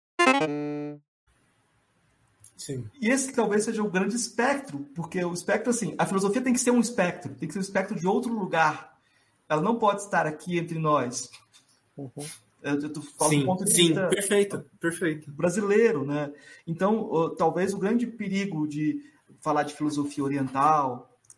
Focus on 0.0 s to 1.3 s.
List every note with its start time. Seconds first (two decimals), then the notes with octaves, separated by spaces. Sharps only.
0.19 F4
0.26 C4
0.33 C#4
0.40 D#3
0.47 D3